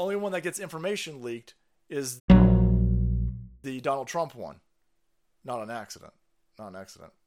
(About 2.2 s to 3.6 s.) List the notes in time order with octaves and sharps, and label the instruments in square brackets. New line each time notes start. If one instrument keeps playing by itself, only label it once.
[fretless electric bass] A#1 F#3